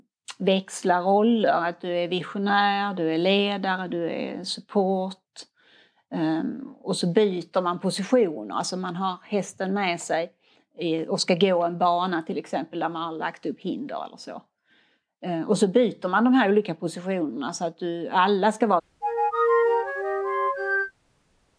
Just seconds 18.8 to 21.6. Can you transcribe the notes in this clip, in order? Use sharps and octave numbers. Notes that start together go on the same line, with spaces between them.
A#4 G#5
G#5
A#4 D#6
C6
G4 A#5
C#5
G4
D#5
C#5 C6
G4 G6